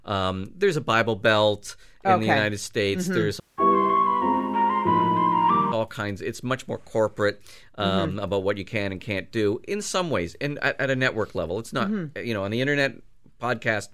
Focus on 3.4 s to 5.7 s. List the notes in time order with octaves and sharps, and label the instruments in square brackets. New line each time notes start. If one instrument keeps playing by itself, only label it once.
[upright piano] G3 B3 E4 G4 [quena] C#6
[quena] C6
C#6
B5
[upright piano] G#3 C4 F4 [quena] A#5
[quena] A#5
C6
[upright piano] A2 F3 A#3 D#4 [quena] B5
[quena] C6
A#5
[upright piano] D#3 G3 A#3 [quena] D6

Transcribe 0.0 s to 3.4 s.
Um, there's a Bible Belt in Okay. the United States. There's